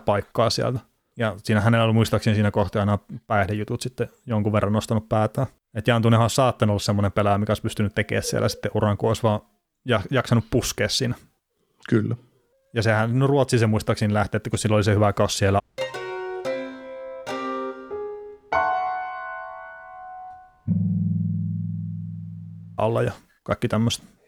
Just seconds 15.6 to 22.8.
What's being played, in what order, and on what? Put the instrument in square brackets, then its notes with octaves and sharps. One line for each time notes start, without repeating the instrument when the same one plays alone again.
[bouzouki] C5 A#5
F#4 A#4
C4 E4
C4 G4 A#4
[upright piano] G#4
E5 F#5 A5 A#5 C6 C#6
[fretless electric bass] G#2 E3 F#3 G#3